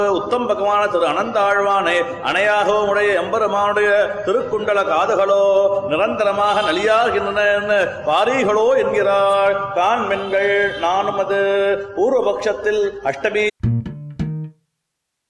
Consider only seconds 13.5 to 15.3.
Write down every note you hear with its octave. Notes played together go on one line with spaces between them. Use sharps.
A#2
D3
D#3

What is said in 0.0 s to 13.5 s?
உத்தம் பகவான திரு அனந்தாழ்வானை அணையாகவும் உடைய எம்பெருமானுடைய திருக்குண்டல காதுகளோ நிரந்தரமாக நலியாகின்றன பாரிகளோ என்கிறாள். கான் நானும் அது பூர்வபக்ஷத்தில் அஷ்ட அஷ்டமி